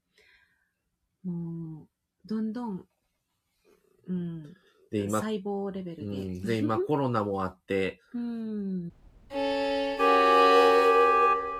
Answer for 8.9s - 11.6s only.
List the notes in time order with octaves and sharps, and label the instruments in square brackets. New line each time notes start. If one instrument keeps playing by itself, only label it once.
[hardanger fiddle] C#4 A4
[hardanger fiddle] C#4 F#4 [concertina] G4 G#5 [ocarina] A#4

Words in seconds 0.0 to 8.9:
もう、どんどん、うん。で、今、細胞レベうルで。ん、で、今コロナもあって、 うん。